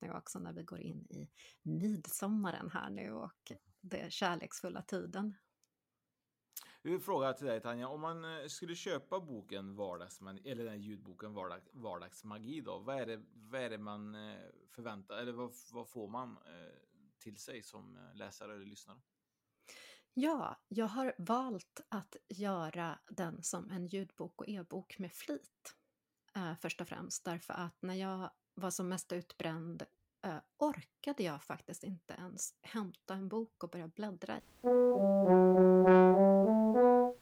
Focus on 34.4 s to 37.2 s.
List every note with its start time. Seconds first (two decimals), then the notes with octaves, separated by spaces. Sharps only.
34.65 B3
34.95 G3
35.25 F#3
35.54 F#3
35.84 F#3
36.14 G3
36.44 A3
36.74 B3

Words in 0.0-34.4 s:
nu också när vi går in i midsommaren här nu och den kärleksfulla tiden. En fråga till dig Tanja, om man eh, skulle köpa boken Vardagsmagi, eller den ljudboken Vardag, Vardagsmagi då, vad är det, vad är det man eh, förväntar, eller vad, vad får man eh, till sig som läsare eller lyssnare? Ja, jag har valt att göra den som en ljudbok och e-bok med flit. Eh, först och främst därför att när jag var som mest utbränd eh, orkade jag faktiskt inte ens hämta en bok och börja bläddra